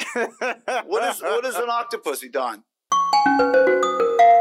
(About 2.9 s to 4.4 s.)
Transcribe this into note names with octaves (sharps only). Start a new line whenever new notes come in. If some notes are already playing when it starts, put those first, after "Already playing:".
C#6
G#5
C#4
B4
C5
F#4
D#6
A#4
F5